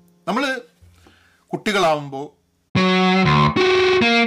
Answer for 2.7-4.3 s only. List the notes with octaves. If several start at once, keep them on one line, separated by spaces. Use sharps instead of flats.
F#3
D2
F#4 G4
A#3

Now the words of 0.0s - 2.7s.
നമ്മൾ കുട്ടികളാവുമ്പോൾ